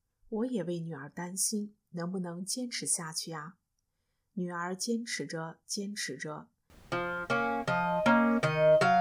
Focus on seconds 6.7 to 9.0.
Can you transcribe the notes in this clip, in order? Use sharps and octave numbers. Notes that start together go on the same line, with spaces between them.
F3
A#3 C#4
F3 D#5
A#3 C#4
D#3 D#5
F#3 F5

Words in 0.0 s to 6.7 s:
我也为女儿担心，能不能坚持下去呀？女儿坚持着，坚持着，